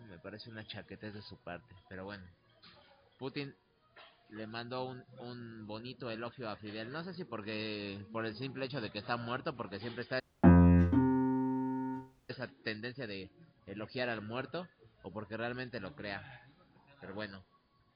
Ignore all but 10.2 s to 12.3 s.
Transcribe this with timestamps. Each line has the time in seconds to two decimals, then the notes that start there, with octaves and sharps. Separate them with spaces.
10.44 F2
10.92 C3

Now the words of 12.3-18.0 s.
esa tendencia de elogiar al muerto, o porque realmente lo crea. Pero bueno,